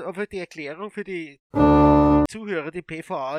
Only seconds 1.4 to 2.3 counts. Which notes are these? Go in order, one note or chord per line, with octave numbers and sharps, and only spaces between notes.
D2 D4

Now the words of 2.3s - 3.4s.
Zuhörer, die PVA